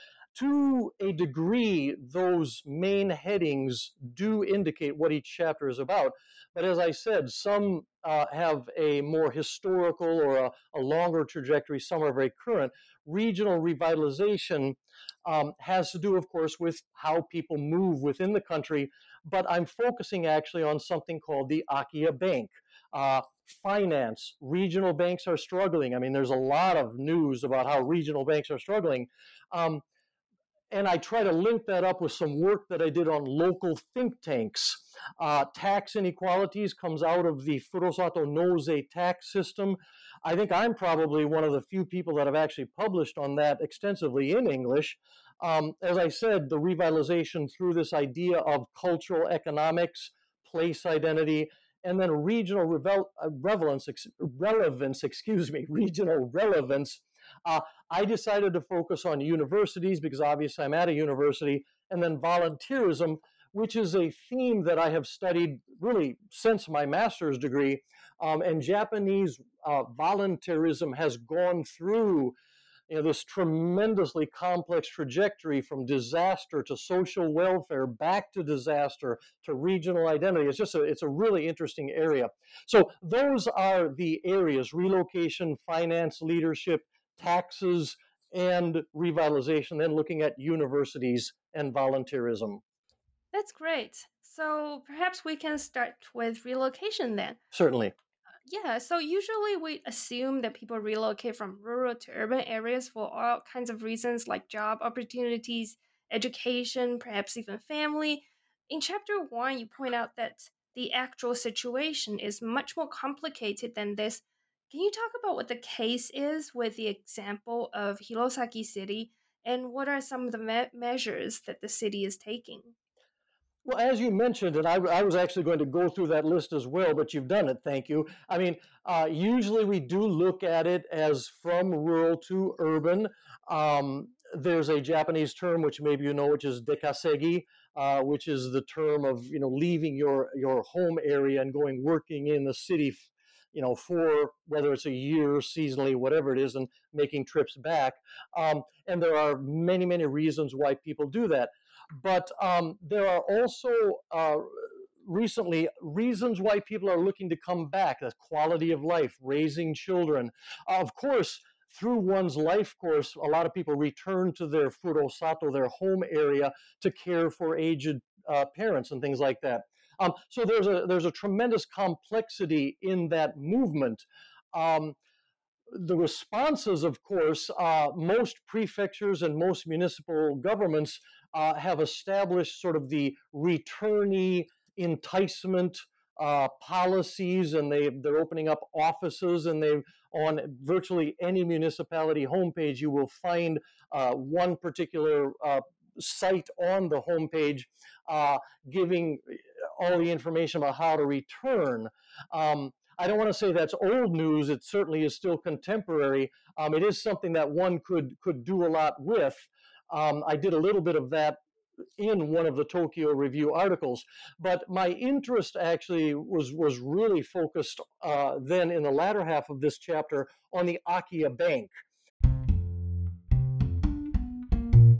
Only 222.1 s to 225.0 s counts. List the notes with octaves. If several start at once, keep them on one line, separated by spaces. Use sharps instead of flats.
C3
F2
C3
F2
D4
B3
A#3
A#2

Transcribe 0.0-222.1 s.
To a degree, those main headings do indicate what each chapter is about. But as I said, some uh, have a more historical or a, a, longer trajectory, some are very current. Regional revitalization um, has to do, of course, with how people move within the country, but I'm focusing actually on something called the Akiya Bank. Uh, finance, regional banks are struggling. I mean, there's a lot of news about how regional banks are struggling. Um, and I try to link that up with some work that I did on local think tanks. Uh, tax inequalities comes out of the Furusato Nozei tax system. I think I'm probably one of the few people that have actually published on that extensively in English. Um, as I said, the revitalization through this idea of cultural economics, place identity, and then regional revel- uh, relevance, relevance, excuse me, regional relevance. Uh, I decided to focus on universities because obviously I'm at a university, and then volunteerism, which is a theme that I have studied really since my master's degree. Um, and Japanese uh, volunteerism has gone through you know, this tremendously complex trajectory from disaster to social welfare, back to disaster to regional identity. It's just a, it's a really interesting area. So those are the areas: relocation, finance, leadership, taxes, and revitalization. Then looking at universities and volunteerism. That's great. So perhaps we can start with relocation then. Certainly. Yeah, so usually we assume that people relocate from rural to urban areas for all kinds of reasons like job opportunities, education, perhaps even family. In chapter one, you point out that the actual situation is much more complicated than this. Can you talk about what the case is with the example of Hirosaki City and what are some of the me- measures that the city is taking? Well, as you mentioned, and I, I, was actually going to go through that list as well, but you've done it. Thank you. I mean, uh, usually we do look at it as from rural to urban. Um, there's a Japanese term, which maybe you know, which is dekasegi, uh, which is the term of you know leaving your your home area and going working in the city, you know, for whether it's a year, seasonally, whatever it is, and making trips back. Um, and there are many many reasons why people do that. But um, there are also uh, recently reasons why people are looking to come back the quality of life, raising children. Of course, through one's life course, a lot of people return to their furusato, their home area, to care for aged uh, parents and things like that. Um, so there's a there's a tremendous complexity in that movement. Um, the responses, of course, uh, most prefectures and most municipal governments uh, have established sort of the returnee enticement uh, policies, and they they're opening up offices, and they on virtually any municipality homepage you will find uh, one particular uh, site on the homepage uh, giving all the information about how to return. Um, I don't want to say that's old news. It certainly is still contemporary. Um, it is something that one could could do a lot with. Um, I did a little bit of that in one of the Tokyo Review articles. But my interest actually was was really focused uh, then in the latter half of this chapter on the Akiya Bank,